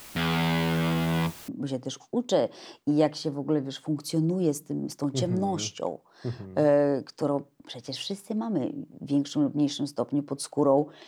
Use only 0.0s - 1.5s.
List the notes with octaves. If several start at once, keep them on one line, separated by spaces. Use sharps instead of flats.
E2